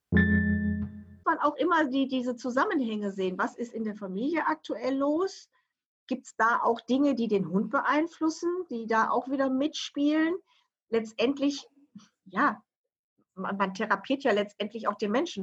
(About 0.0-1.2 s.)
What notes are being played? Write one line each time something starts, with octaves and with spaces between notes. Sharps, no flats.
F2 G#3 A6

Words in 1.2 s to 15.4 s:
man auch immer die, diese Zusammenhänge sehen. Was ist in der Familie aktuell los? Gibt es da auch Dinge, die den Hund beeinflussen, die da auch wieder mitspielen? Letztendlich, ja, man, man therapiert ja letztendlich auch den Menschen